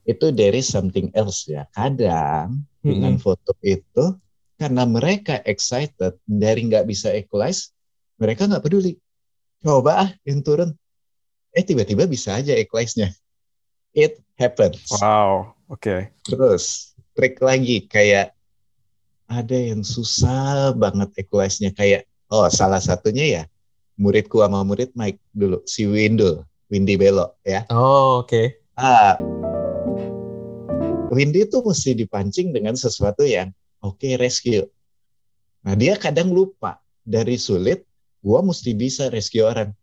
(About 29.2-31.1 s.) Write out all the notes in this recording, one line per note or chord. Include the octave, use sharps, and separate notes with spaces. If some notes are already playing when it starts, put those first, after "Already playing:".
Already playing: F2 E3 G3 A#3 D5
E5
D5
C#5
D5
A#2 G3 A#3
F2 D3 A3 D5
E4
F4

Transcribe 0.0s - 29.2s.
Itu dari something else ya. Kadang hmm. dengan foto itu karena mereka excited dari nggak bisa equalize mereka nggak peduli. Coba ah yang turun. Eh tiba-tiba bisa aja equalize-nya. It happens. Wow oke. Okay. terus trik lagi kayak ada yang susah banget equalize-nya kayak oh salah satunya ya muridku sama murid Mike dulu si Windul Windy Belo ya. Oh oke. Okay. ah